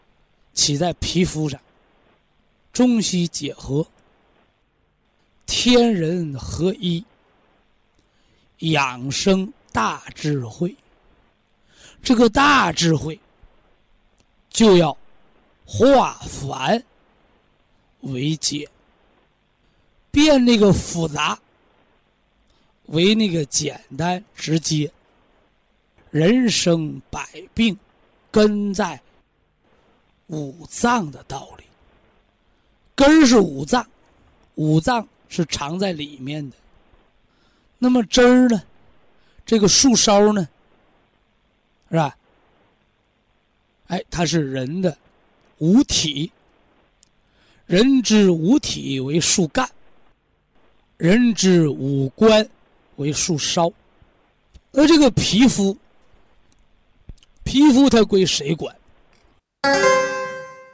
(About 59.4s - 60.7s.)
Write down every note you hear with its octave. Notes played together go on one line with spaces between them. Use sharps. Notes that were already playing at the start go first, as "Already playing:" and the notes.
C#4
G4
C5